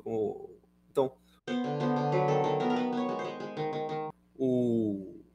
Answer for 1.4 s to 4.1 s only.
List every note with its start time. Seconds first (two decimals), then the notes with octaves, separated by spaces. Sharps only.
1.47 B3 C5
1.64 D3
1.80 B3 C5
1.96 D3
2.12 F#3 B4
2.28 D#3 A4
2.44 D#3 A4
2.60 B3 A#4
2.70 A#4
2.76 B3 B4
2.93 B3 C#5
3.09 G#3
3.19 C5
3.24 G#3
3.40 G#3
3.57 D#3
3.73 D#3
3.89 D#3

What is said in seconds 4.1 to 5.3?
o,